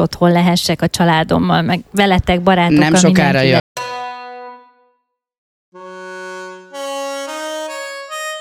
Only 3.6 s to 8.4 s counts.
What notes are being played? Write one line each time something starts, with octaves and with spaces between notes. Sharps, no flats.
B3
F#3
C#4
D#4
C#5
D#5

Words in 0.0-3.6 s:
otthon lehessek a családommal, meg veletek, barátokkal, Nem sokára mindenkivel.